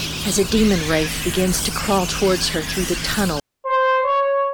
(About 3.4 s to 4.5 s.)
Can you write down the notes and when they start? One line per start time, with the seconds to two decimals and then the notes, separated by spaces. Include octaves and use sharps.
3.65 C5
4.03 C#5